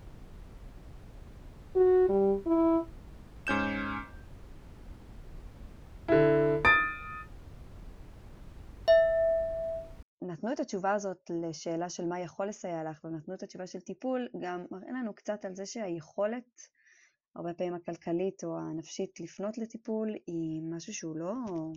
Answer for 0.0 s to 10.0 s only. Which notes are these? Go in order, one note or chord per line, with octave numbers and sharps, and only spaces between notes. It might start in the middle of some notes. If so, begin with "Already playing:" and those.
F#4
G3
E4
G#2 C#4 G6 E7
D3 E4
D#6 A6 D7
E5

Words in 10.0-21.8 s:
נתנו את התשובה הזאת לשאלה של מה יכול לסייע לך, ונתנו את התשובה של טיפול, גם מראה לנו קצת על זה שהיכולת, הרבה פעמים הכלכלית או הנפשית, לפנות לטיפול, היא משהו שהוא לא